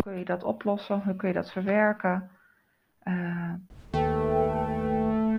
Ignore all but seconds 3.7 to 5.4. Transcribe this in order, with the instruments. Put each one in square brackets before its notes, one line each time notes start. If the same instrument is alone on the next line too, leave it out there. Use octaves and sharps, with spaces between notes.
[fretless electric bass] D#2 [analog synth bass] A3 [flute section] A4 B4 G5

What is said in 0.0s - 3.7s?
kun je dat oplossen? Hoe kun je dat verwerken? Uh,